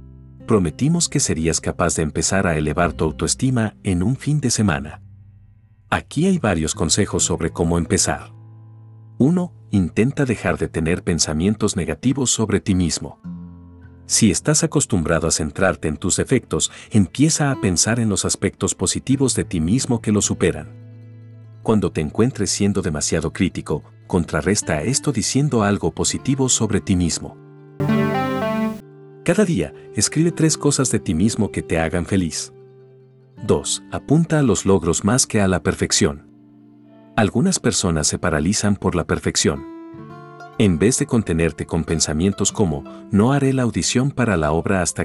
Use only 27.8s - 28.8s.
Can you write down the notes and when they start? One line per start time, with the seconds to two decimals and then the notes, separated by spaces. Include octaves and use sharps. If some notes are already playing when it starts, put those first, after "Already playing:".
Already playing: G2 D3 G3
27.89 A3
28.14 C4
28.42 A3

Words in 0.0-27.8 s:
Prometimos que serías capaz de empezar a elevar tu autoestima en un fin de semana. Aquí hay varios consejos sobre cómo empezar. 1. Intenta dejar de tener pensamientos negativos sobre ti mismo. Si estás acostumbrado a centrarte en tus defectos, empieza a pensar en los aspectos positivos de ti mismo que lo superan. Cuando te encuentres siendo demasiado crítico, contrarresta esto diciendo algo positivo sobre ti mismo.